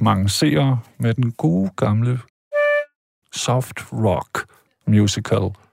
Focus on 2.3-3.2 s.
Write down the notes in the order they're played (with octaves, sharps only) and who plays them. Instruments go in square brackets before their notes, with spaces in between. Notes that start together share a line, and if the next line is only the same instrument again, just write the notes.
[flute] D5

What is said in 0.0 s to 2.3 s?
mange seere med den gode gamle